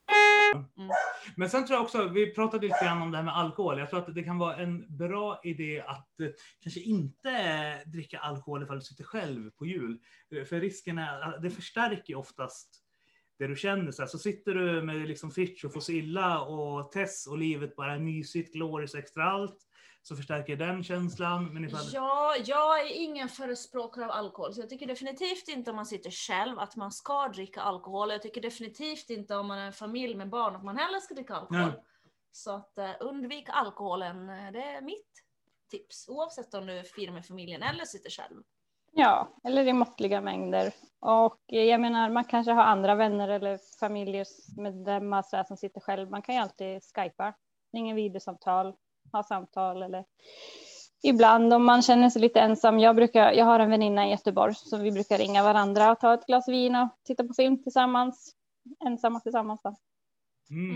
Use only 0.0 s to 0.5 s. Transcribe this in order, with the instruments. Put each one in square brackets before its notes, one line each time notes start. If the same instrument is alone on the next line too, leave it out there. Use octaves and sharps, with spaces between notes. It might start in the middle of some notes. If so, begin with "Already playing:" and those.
[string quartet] G#4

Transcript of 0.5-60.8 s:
Mm. Men sen tror jag också, vi pratade lite grann om det här med alkohol. Jag tror att det kan vara en bra idé att eh, kanske inte eh, dricka alkohol ifall du sitter själv på jul. Eh, För risken är, att det förstärker oftast det du känner. Så, här, så sitter du med liksom Fritiof och Silla och Tess och livet bara är mysigt, glorious extra allt. Så förstärker den känslan. Men ifall... Ja, jag är ingen förespråkare av alkohol, så jag tycker definitivt inte om man sitter själv att man ska dricka alkohol. Jag tycker definitivt inte om man är en familj med barn att man heller ska dricka alkohol. Nej. Så att uh, undvik alkoholen, eh, det är mitt tips. Oavsett om du firar med familjen eller sitter själv. Ja, eller i måttliga mängder. Och eh, jag menar, man kanske har andra vänner eller familjemedlemmar så här som sitter själv. Man kan ju alltid skypa, ringa videosamtal, ha samtal eller ibland om man känner sig lite ensam. Jag, brukar, jag har en väninna i Göteborg som vi brukar ringa varandra och ta ett glas vin och titta på film tillsammans. Ensamma tillsammans då. Mm.